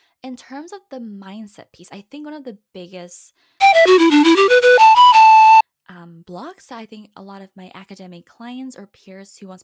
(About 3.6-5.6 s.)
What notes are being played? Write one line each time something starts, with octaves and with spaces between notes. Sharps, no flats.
G5
E5
F#4
E4
D4
E4
G4
B4
B4
A5
B5
A5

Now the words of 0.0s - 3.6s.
in terms of the mindset piece i think one of the biggest